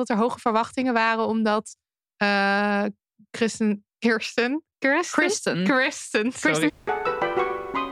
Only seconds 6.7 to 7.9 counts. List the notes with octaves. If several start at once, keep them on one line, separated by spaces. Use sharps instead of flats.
G#4 A4 F#5
G4 B4 E6
F4 B4 D5 G5 B5
F#4 G4 B4 C#6
C#4 B5 C6 D#6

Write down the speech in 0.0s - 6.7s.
dat er hoge verwachtingen waren. Omdat. eh Kristen. Kirsten. Kirsten. Kristen. Kristen. Kristen.